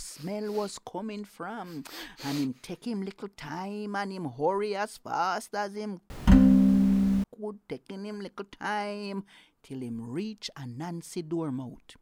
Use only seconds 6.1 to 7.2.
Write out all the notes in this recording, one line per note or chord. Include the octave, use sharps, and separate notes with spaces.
G3 C4